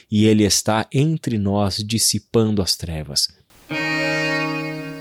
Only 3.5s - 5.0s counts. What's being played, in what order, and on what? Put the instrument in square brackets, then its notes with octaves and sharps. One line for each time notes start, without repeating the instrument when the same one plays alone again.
[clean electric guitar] D#3 [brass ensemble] C#4 [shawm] D#4